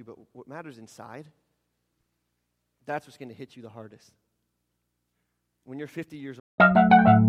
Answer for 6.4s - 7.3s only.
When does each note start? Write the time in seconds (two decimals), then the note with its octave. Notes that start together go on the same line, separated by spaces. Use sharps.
6.60 F#3 D#5 F5
6.75 A3 E5 F#5
6.91 A3 F#5
6.99 G5
7.06 A2 E5 F#5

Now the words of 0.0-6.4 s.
but what matters inside, that's what's going to hit you the hardest. When you're 50 years